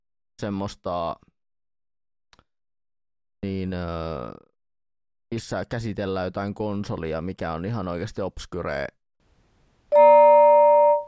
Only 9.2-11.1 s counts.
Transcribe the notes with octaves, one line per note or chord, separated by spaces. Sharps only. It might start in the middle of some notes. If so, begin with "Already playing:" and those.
D5 A#5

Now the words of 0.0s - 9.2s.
semmoista niin, missä käsitellään jotain konsolia, mikä on ihan oikeasti obscure